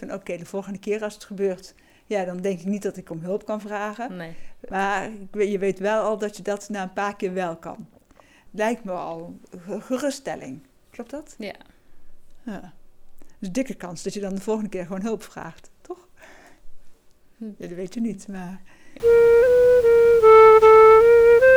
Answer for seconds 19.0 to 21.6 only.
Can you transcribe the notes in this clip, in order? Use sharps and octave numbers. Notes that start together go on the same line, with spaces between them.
A#4
C5
B4
A#4
A4
A4
A#4
C5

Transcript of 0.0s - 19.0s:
van oké, de volgende keer als het gebeurt, ja, dan denk ik niet dat ik om hulp kan vragen. Nee. Maar je weet wel al dat je dat na een paar keer wel kan. Lijkt me al geruststelling. Klopt dat? Ja. Ja. Dus dikke kans dat je dan de volgende keer gewoon hulp vraagt, toch? Hm. Ja, dat weet je niet, maar...